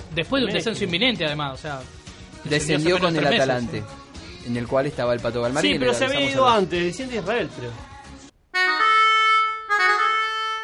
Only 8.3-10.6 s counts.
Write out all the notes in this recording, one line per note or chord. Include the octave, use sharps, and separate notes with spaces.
F#4
D#4
A4
G#4
F#4
G#4
A4